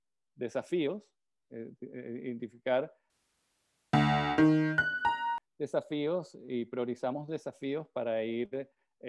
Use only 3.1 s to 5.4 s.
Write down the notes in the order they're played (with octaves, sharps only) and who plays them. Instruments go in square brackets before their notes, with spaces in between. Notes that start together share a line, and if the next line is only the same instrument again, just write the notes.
[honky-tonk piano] D2
D#3
F#6
A#5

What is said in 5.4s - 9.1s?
desafíos y priorizamos desafíos para ir